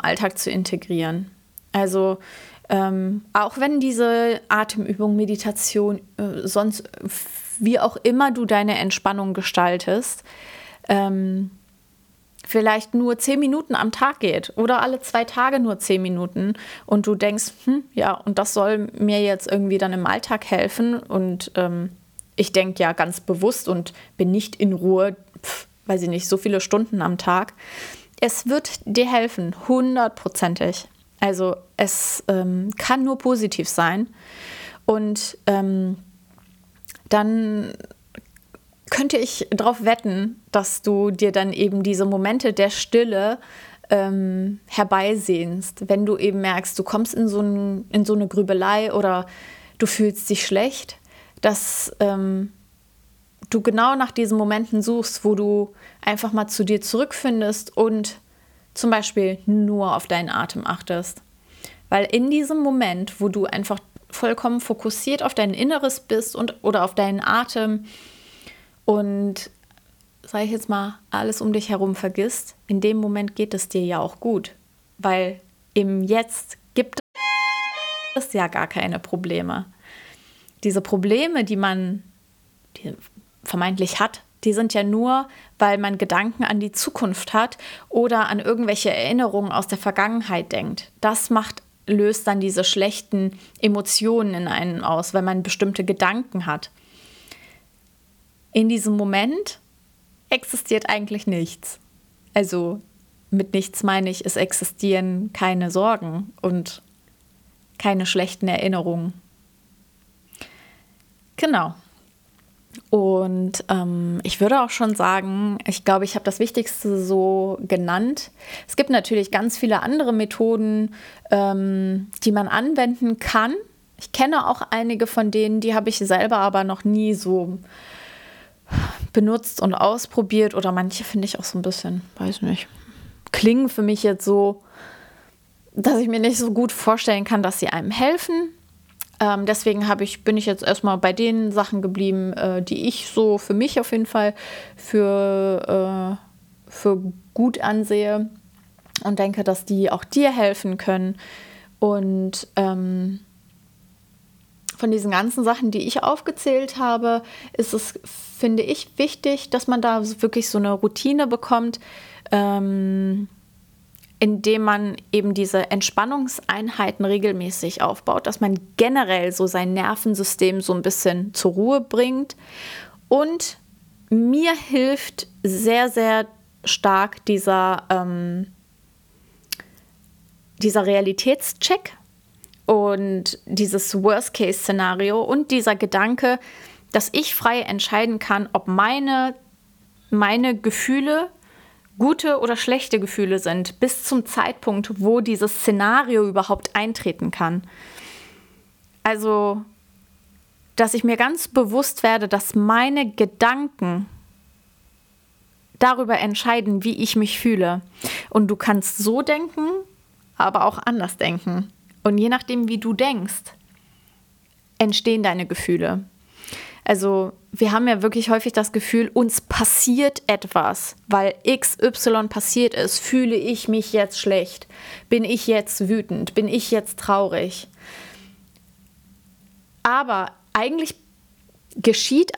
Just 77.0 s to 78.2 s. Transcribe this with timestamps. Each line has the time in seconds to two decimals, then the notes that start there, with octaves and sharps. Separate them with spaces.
77.16 G#5 C6
77.73 D#5